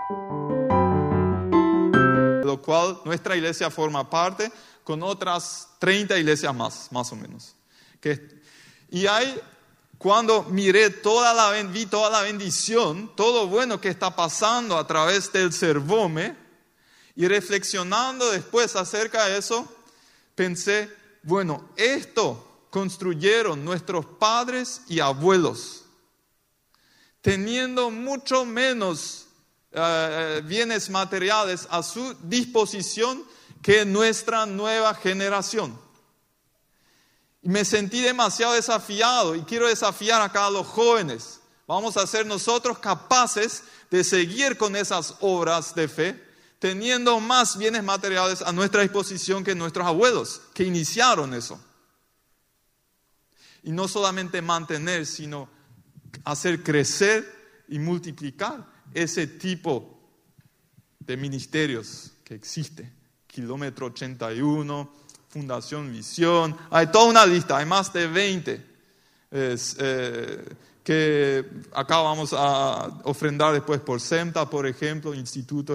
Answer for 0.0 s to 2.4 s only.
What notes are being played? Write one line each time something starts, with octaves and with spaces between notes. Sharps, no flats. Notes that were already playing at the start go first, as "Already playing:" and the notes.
Already playing: G5 B5
G3
D3
C4
F#2 G5 B5
D3
F#2
F#3
E4 A5 C6
F#3
C3 E6 G6
C4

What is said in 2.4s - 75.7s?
lo cual nuestra iglesia forma parte con otras 30 iglesias más, más o menos. y hay, cuando miré toda la, vi toda la bendición, todo bueno que está pasando a través del Servome, y reflexionando después acerca de eso, pensé, bueno, esto construyeron nuestros padres y abuelos teniendo mucho menos eh, eh, bienes materiales a su disposición que nuestra nueva generación. Y me sentí demasiado desafiado y quiero desafiar acá a los jóvenes. Vamos a ser nosotros capaces de seguir con esas obras de fe, teniendo más bienes materiales a nuestra disposición que nuestros abuelos, que iniciaron eso. Y no solamente mantener, sino hacer crecer y multiplicar ese tipo de ministerios que existe. Kilómetro 81, Fundación Visión, hay toda una lista, hay más de 20 eh, que acá vamos a ofrendar después por SEMTA, por ejemplo, Instituto